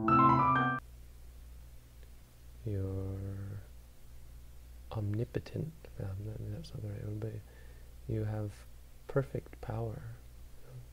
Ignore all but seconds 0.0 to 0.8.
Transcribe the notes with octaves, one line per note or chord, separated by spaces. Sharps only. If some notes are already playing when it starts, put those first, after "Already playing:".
Already playing: A2
C3 E6
C6
C3 B5
C3 D6
B3 G6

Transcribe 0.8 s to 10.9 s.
You're omnipotent, that's not the right word, but you have perfect power.